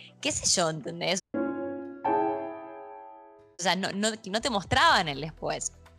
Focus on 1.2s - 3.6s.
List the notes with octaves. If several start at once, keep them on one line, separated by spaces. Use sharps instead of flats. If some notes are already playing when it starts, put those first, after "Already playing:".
C#4 F4 C#5
E4 G#4 C#5 G5 A5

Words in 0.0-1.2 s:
Qué sé yo, ¿entendés?